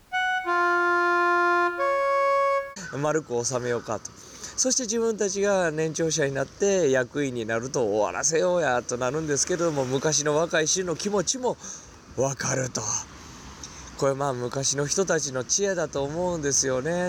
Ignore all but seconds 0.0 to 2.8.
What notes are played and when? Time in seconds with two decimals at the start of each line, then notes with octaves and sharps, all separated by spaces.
0.13 F#5
0.46 F4
1.79 C#5